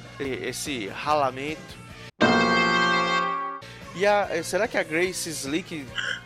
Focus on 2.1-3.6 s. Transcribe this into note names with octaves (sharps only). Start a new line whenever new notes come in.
B1 F3 A#3 C#4 G4 C5 C6 C#6